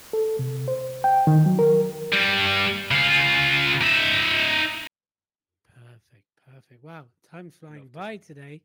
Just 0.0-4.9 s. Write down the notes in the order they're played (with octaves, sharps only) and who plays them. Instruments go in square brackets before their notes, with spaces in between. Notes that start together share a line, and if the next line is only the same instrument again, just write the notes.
[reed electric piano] A4
C3
C5
G5
D#3
F#3
A#4
[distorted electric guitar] G2 G3
C#3 F4
D#4 E5